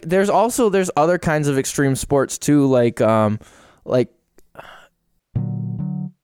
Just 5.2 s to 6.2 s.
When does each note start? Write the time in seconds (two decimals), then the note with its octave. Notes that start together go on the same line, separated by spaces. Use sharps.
5.35 A#2 D3 F3 F#3
5.79 D3 F#3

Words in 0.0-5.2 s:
there's also there's other kinds of extreme sports too, like um, like